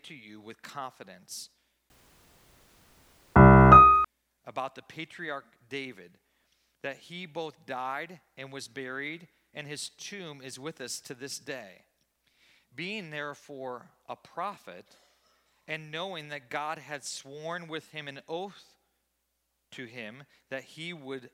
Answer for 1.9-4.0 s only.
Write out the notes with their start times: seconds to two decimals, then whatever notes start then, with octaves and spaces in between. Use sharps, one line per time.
3.36 C2
3.72 D#6